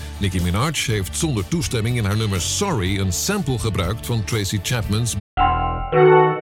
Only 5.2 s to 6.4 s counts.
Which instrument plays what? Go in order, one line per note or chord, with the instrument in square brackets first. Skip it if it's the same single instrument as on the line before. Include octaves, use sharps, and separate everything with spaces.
[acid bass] E1 [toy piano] F#5 C6 [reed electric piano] G5 E6 F6
[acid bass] D#3 [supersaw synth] F#4 A4 F#5 [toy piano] B4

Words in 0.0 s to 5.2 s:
Nicki Minaj heeft zonder toestemming in haar nummer Sorry een sample gebruikt van Tracy Chapman's